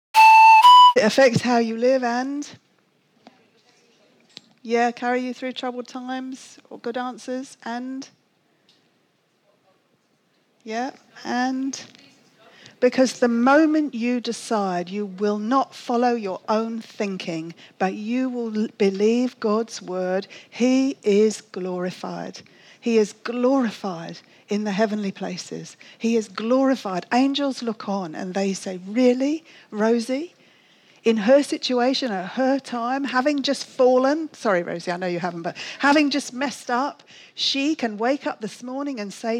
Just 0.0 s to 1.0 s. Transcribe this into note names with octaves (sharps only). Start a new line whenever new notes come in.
A5
B5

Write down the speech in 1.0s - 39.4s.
it affects how you live and yeah, carry you through troubled times or good answers and yeah, and because the moment you decide you will not follow your own thinking, but you will believe God's word, He is glorified. He is glorified in the heavenly places. He is glorified. Angels look on and they say, Really, Rosie? In her situation, at her time, having just fallen, sorry, Rosie, I know you haven't, but having just messed up, she can wake up this morning and say,